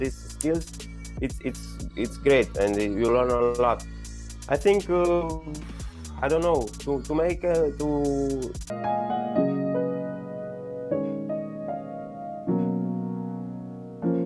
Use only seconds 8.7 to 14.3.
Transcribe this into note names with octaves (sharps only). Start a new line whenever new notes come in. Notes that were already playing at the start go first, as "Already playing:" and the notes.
Already playing: A#2 G#3 D#5 F5
G#5
F#5
C#3 F#3 C#4 D#5
B4
D#3 G#3 C#4 C#5
D#5
F5
B2 F#3 A#3 C#4
F3 A#3 C#4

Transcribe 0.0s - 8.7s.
these skills, it's it's it's great and you learn a lot. I think uh, I don't know to to make to